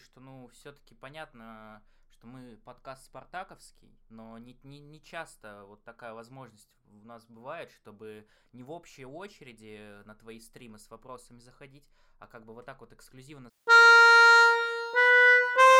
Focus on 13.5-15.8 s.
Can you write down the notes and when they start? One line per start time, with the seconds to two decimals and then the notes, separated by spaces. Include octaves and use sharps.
13.70 A#4
14.96 B4
15.58 C5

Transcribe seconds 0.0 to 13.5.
что, ну, все-таки понятно, что мы подкаст спартаковский, но не, не, не часто вот такая возможность у нас бывает, чтобы не в общей очереди на твои стримы с вопросами заходить, а как бы вот так вот эксклюзивно